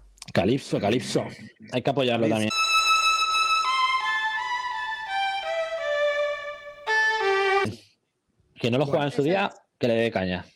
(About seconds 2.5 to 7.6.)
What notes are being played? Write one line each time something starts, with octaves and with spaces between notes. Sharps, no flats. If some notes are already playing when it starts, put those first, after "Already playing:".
Already playing: E6
E6
C6
A5
B5
A5
G5
E5
D5
A4
G4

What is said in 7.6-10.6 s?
también. Quien no lo juega en su día, que le dé caña.